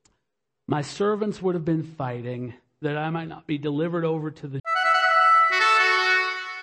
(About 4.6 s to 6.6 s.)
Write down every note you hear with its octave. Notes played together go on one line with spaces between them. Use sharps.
E5
F#5
E5
F#5
E5
F#4
A4
F#4
F#4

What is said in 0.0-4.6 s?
my servants would have been fighting that I might not be delivered over to the